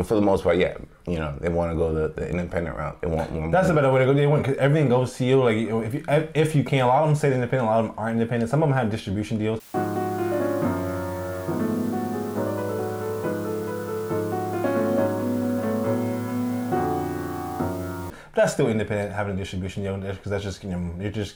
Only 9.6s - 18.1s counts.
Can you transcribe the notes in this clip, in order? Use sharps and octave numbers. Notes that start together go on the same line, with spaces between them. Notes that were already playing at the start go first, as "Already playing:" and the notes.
G#2 F3 F#4
F#4
F4
D4
C#4
F#2 F3
G#2 F3 B3
A3
B3
F#4
G#4
G#2 F#3 B4
D5
B4
A4
F#4
A4
G#2 F3 B4
A4
B4
A4
G#2 F3 A4
F#4
F4
C#4
A3
B3
G#2 F#3 C#4
B3
B3
B3
A3
A2 F#3 B3
B3
F2 D3 F3 F#4
F#2 F3